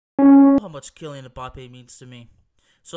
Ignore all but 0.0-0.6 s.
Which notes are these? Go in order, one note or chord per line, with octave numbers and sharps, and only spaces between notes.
C#4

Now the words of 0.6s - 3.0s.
how much Kylian Mbappe means to me. So